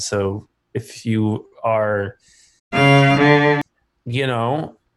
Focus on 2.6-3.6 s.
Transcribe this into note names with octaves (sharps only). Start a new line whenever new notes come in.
C#3 F5
D3